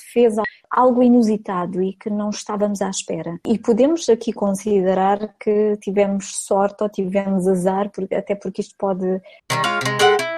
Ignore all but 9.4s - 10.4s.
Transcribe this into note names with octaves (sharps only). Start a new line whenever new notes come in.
D#3 F#3 G3
G#3 F4 C#5 F5
C3 G#3
G#3 G4 A4 F#5
E4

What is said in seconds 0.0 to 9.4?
fez algo inusitado e que não estávamos à espera. E podemos aqui considerar que tivemos sorte ou tivemos azar, até porque isto pode,